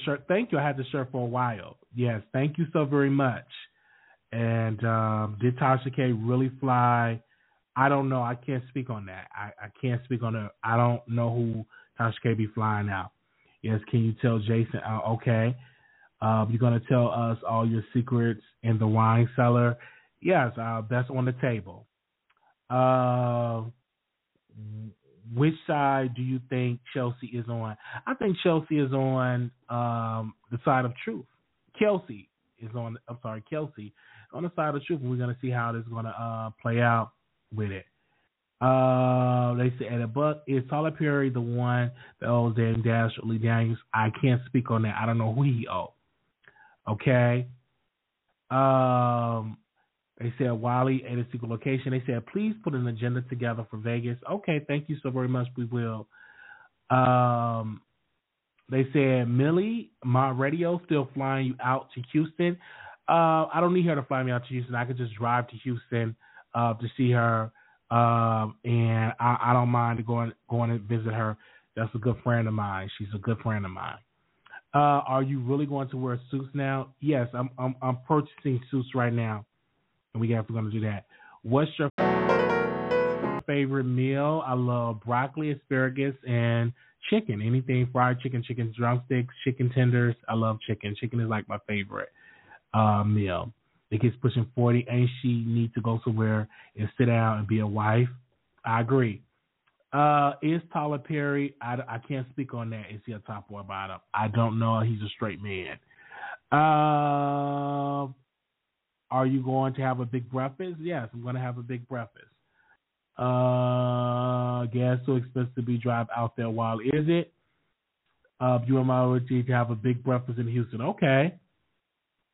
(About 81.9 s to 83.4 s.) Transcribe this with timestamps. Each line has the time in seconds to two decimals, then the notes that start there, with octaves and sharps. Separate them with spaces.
81.98 E2 B2 F#3 A3
82.29 A#4 C5
82.39 B4
82.50 A#4
82.91 B4
83.22 C#3 F3 G#3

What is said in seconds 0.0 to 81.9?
shirt. Thank you. I had the shirt for a while. Yes, thank you so very much. And um, did Tasha K really fly? I don't know. I can't speak on that. I, I can't speak on it. I don't know who Tasha K be flying out. Yes, can you tell Jason? Uh, okay. Uh, you're going to tell us all your secrets in the wine cellar. Yes, uh, that's on the table. Uh, which side do you think Chelsea is on? I think Chelsea is on um, the side of truth. Kelsey is on. I'm sorry, Kelsey on the side of truth, and we're going to see how this is going to uh, play out with it. Uh, they said at a buck is Tyler Perry the one that owes Dan Dash Lee Daniels. I can't speak on that. I don't know who he owes. Okay. Um, they said Wiley at a secret location. They said, please put an agenda together for Vegas. Okay, thank you so very much. We will. Um, they said, Millie, my radio still flying you out to Houston. Uh, I don't need her to fly me out to Houston. I could just drive to Houston uh, to see her um, and I, I don't mind going going to visit her. That's a good friend of mine. She's a good friend of mine. Uh, are you really going to wear suits now? Yes, I'm I'm, I'm purchasing suits right now, and we have to going to do that. What's your